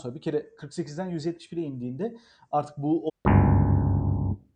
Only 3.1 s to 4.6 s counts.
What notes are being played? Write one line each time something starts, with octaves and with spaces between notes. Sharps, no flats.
G1 C#2 F#2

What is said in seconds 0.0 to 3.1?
sonra bir kere 48'den 171'e indiğinde artık bu